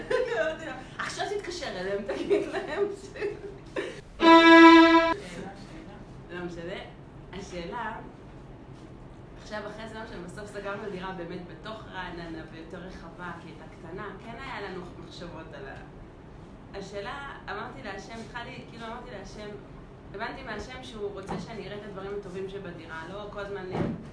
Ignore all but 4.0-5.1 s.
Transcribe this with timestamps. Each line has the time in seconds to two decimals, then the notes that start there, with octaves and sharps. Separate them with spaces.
4.23 E4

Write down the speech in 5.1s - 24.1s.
לא משנה. השאלה, עכשיו אחרי זה, לא משנה, בסוף סגרנו דירה באמת בתוך רעננה ויותר רחבה, כי הייתה קטנה, כן היה לנו מחשבות על ה... השאלה, אמרתי להשם, התחלתי, כאילו אמרתי להשם, הבנתי מהשם שהוא רוצה שאני אראה את הדברים הטובים שבדירה, לא כל הזמן